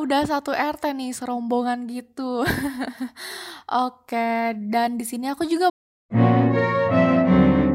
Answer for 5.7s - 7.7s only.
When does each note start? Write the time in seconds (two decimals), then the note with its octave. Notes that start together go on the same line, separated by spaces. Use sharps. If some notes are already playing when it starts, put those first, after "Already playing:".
6.13 A#2 F3 B3 C#4 F#4
6.52 A#4 C#5
6.89 G2 A#2 F3 C4 E5
7.24 D#2 D3 F#3 G3 C4